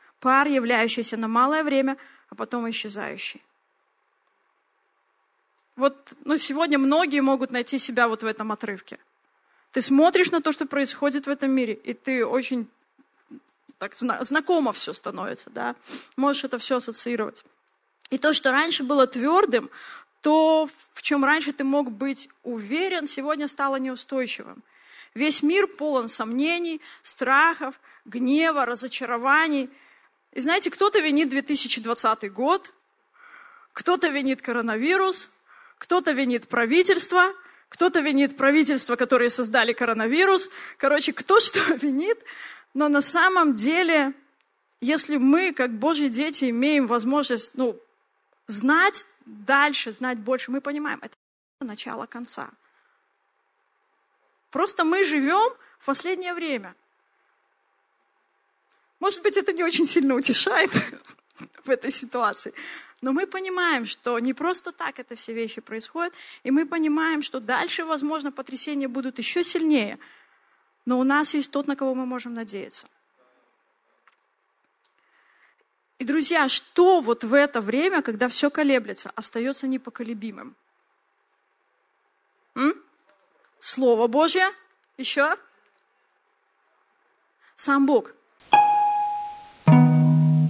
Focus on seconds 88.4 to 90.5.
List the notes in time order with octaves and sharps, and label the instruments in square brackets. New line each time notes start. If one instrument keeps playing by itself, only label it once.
[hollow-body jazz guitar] G#5
D#3 B3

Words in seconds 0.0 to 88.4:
пар, являющийся на малое время, а потом исчезающий. Вот ну, сегодня многие могут найти себя вот в этом отрывке. Ты смотришь на то, что происходит в этом мире, и ты очень так знакомо все становится, да, можешь это все ассоциировать. И то, что раньше было твердым, то, в чем раньше ты мог быть уверен, сегодня стало неустойчивым. Весь мир полон сомнений, страхов, гнева, разочарований– и знаете, кто-то винит 2020 год, кто-то винит коронавирус, кто-то винит правительство, кто-то винит правительство, которые создали коронавирус. Короче, кто что винит. Но на самом деле, если мы, как Божьи дети, имеем возможность ну, знать дальше, знать больше, мы понимаем, это начало конца. Просто мы живем в последнее время. Может быть, это не очень сильно утешает в этой ситуации. Но мы понимаем, что не просто так это все вещи происходят, и мы понимаем, что дальше, возможно, потрясения будут еще сильнее. Но у нас есть тот, на кого мы можем надеяться. И, друзья, что вот в это время, когда все колеблется, остается непоколебимым? М? Слово Божье? Еще? Сам Бог.